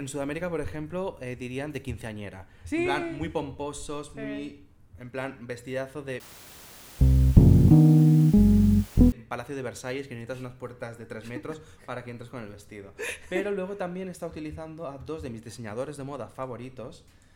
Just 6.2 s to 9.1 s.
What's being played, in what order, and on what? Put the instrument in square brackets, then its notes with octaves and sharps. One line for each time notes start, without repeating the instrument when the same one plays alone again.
[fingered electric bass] C2
F#1 F2 A#2 C#3
D#3 B3 D4
F#1 G#3
E1 B3